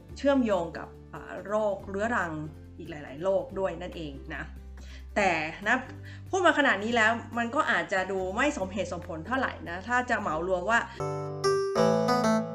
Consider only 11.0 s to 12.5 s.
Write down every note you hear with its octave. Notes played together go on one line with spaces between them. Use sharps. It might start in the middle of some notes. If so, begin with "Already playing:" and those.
Already playing: G2 D3 A4
G4
A2 E3
B3
A3